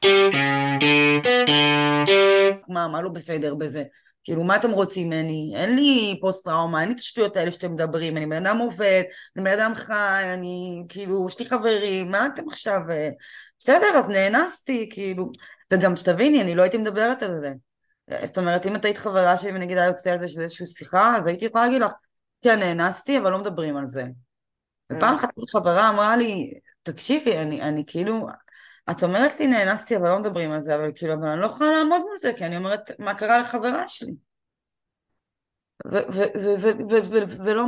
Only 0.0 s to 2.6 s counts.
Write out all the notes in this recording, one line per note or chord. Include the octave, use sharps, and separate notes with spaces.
G3
C#3
D3
B3
D3
G3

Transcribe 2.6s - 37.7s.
מה, מה לא בסדר בזה? כאילו, מה אתם רוצים ממני? אין לי פוסט-טראומה, אין לי את השטויות האלה שאתם מדברים, אני בן אדם עובד, אני בן אדם חי, אני, כאילו, יש לי חברים, מה אתם עכשיו... אה, בסדר, אז נאנסתי, כאילו... וגם שתביני, אני לא הייתי מדברת על זה. זאת אומרת, אם את היית חברה שלי ונגיד היה יוצא על זה שזה איזושהי שיחה, אז הייתי יכולה להגיד לך, כן, נאנסתי, אבל לא מדברים על זה. ופעם אחת חברה אמרה לי, תקשיבי, אני, אני כאילו, את אומרת לי נאנסתי אבל לא מדברים על זה, אבל כאילו, אבל אני לא יכולה לעמוד מול זה, כי אני אומרת, מה קרה לחברה שלי? ולא